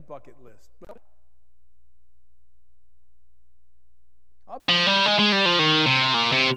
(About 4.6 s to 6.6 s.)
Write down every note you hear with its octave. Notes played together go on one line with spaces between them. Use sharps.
F3
G3
G#3
G#3
G3
F3
D#3
C3
A#2
C3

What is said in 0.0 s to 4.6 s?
a bucket list, but I'll